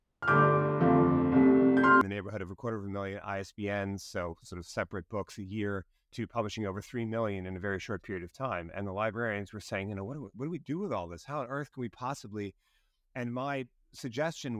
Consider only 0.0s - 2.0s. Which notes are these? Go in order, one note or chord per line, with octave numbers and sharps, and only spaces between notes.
F6
G1 G2 D3 A3 D6 G6
G1 F2 F3 A3
C2 C3 A3
G6
C3 C6 F6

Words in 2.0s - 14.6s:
the neighborhood of a quarter of a million ISBNs, so sort of separate books a year, to publishing over three million in a very short period of time. And the librarians were saying, you know, what do we, what do we do with all this? How on earth can we possibly? And my suggestion